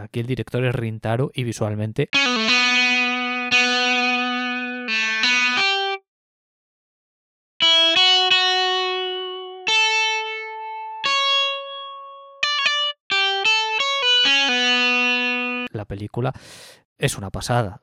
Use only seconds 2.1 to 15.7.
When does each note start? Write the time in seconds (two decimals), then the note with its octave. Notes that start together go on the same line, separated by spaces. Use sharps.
2.14 C#4
2.26 B3
2.36 A3
2.48 B3
3.52 B3
4.88 A3
5.23 B3
5.57 G4
7.62 E4
7.96 F#4
8.31 F#4
9.68 A4
11.05 C#5
12.43 D5
12.58 C#5
12.66 D5
13.11 G4
13.45 A4
13.80 C#5
14.02 B4
14.25 C#4
14.49 B3